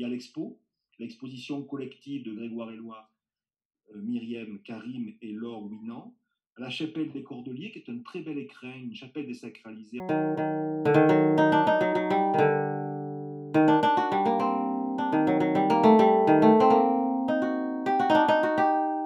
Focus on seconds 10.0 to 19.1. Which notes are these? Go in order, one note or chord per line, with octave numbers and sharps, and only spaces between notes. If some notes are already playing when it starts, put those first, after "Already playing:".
Already playing: F#3
D#3
D#3
D3
D#3
F#3
D#4
D4
D#4
F#3
F#3
G3
D3 D#3
D#3
D4
D4
F#4
G3
A#3
C4
D4
D#3
F#3
F#3
G3
A#3
A3
G3
D#3
A3
C4
A#3
D#4
F#4
G4
F#4
D#4
D4
D#4
F#4
G4